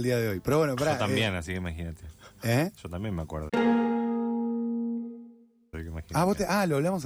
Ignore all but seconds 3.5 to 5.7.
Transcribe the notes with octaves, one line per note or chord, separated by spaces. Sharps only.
A#3 G#4